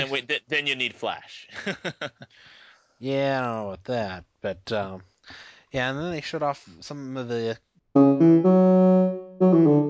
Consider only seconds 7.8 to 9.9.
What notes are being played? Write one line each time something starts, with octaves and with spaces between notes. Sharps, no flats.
C#3
E3
F#3
F#3
E3
D3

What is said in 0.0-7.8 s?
Then, wait, th- then you need Flash. yeah, I don't know about that, but um, yeah, and then they showed off some of the